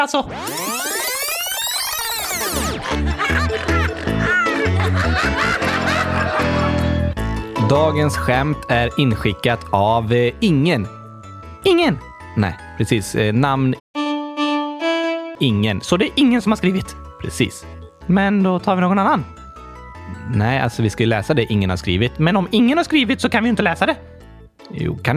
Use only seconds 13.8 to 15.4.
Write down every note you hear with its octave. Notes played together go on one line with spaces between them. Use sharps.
D4
D4
E4